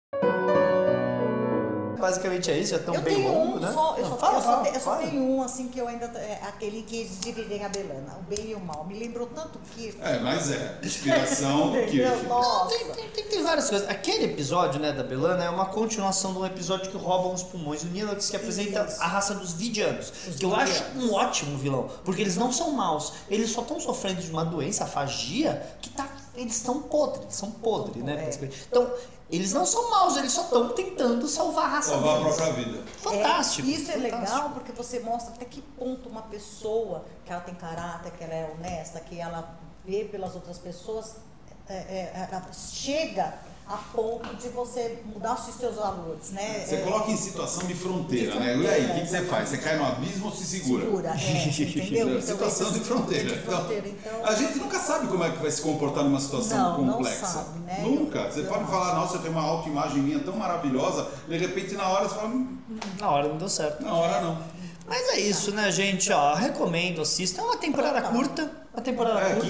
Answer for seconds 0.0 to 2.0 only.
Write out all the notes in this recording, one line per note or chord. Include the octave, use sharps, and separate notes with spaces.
C#5
F#3 B4
D5
F#3 C#5
B2 D5
A3 B4
A4
G#2 B4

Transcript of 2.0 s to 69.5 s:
Basicamente é isso, é tão bem longo, um né? só, eu só, tenho um assim que eu ainda. É, aquele que dividem a Belana, o bem e o mal. Me lembrou tanto que. É, mas é. Inspiração. Não, Nossa. tem, tem, tem, tem várias coisas. Aquele episódio, né, da Belana é uma continuação de um episódio que roubam os pulmões do Nilax, que apresenta Isso. a raça dos Vidianos. Os que eu acho um ótimo vilão, porque eles não são maus, eles só estão sofrendo de uma doença, a fagia, que tá. Eles estão podres, são podres, né? É. Então, eles não são maus, eles só estão tentando salvar a raça Salvar a deles. própria vida. Fantástico. É, isso é fantástico. legal porque você mostra até que ponto uma pessoa que ela tem caráter, que ela é honesta, que ela vê pelas outras pessoas, é, é, ela chega a ponto de você mudar os seus valores, né? Você É, coloca em situação de fronteira, De né? E aí, fronteira, o que, que você faz? Você cai no abismo ou se segura? segura, é, entendeu? Então, situação esse- de fronteira. de fronteira, Então, então- a gente nunca sabe como é que vai se comportar numa situação Não, não complexa. sabe, né? Nunca. Eu- Você eu pode falar, nossa, eu tenho uma autoimagem minha tão maravilhosa, de repente na hora você fala, "Hum, Na hora não deu certo. na hora não. Mas é isso, né, gente? Ó, recomendo, assista. É uma temporada curta. Uma temporada É, curta.